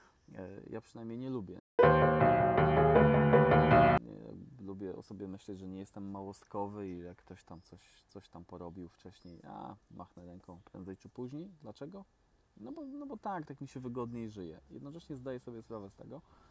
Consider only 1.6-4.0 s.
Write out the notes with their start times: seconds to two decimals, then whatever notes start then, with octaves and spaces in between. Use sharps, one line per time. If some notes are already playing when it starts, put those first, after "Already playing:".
1.79 B4
1.82 D#2 C5
2.02 D#2
2.20 B1
2.39 B1
2.58 D#2
2.77 D#2 G#4
2.95 D2 B4
3.14 D2
3.33 D#2 B4
3.51 D#2
3.71 B1